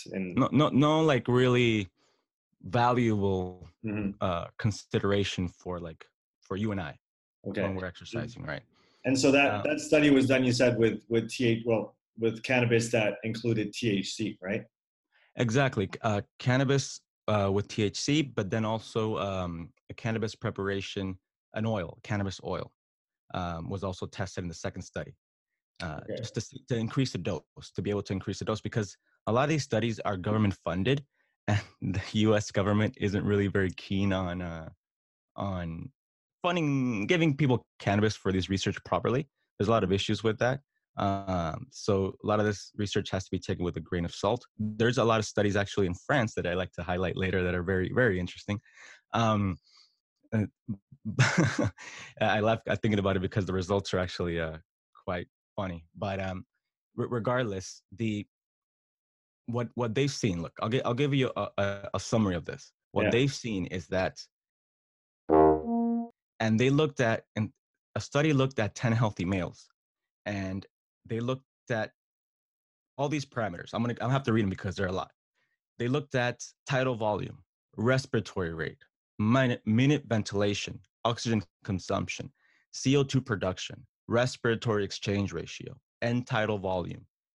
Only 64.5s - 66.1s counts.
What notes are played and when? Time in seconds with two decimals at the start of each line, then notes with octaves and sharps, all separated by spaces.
65.28 D#2
65.63 A#3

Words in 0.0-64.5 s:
And no, no, no, like really valuable mm-hmm. uh, consideration for like for you and I okay. when we're exercising, right? And so that um, that study was done, you said, with with TH, well, with cannabis that included THC, right? Exactly, uh, cannabis uh, with THC, but then also um, a cannabis preparation, an oil, cannabis oil, um, was also tested in the second study, uh, okay. just to, to increase the dose, to be able to increase the dose, because a lot of these studies are government funded, and the U.S. government isn't really very keen on uh, on funding, giving people cannabis for these research properly. There's a lot of issues with that. Um, so a lot of this research has to be taken with a grain of salt. There's a lot of studies actually in France that I like to highlight later that are very, very interesting. Um, I left I thinking about it because the results are actually uh, quite funny. But um, regardless, the what what they've seen. Look, I'll get I'll give you a, a, a summary of this. What yeah. they've seen is that,